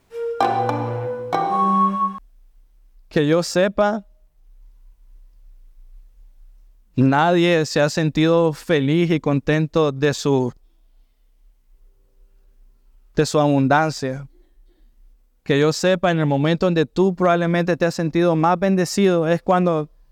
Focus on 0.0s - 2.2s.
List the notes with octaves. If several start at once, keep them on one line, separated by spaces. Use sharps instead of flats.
A#4
A#2 F#3 F4 G4 B4
D4
E3 F#4 G4
G3 C#6